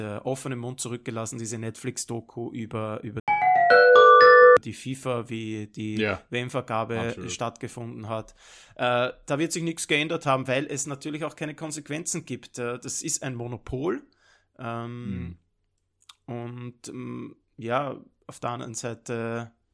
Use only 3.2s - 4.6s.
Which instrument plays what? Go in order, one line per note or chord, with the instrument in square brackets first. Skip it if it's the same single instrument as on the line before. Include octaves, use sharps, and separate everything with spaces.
[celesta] G#5
F#5
F5
[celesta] B4 D5 [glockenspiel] F#6
[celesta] A4 [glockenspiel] D6
[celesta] B4 [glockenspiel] A6
[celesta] B4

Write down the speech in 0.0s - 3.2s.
äh, offenem Mund zurückgelassen, diese Netflix-Doku über, über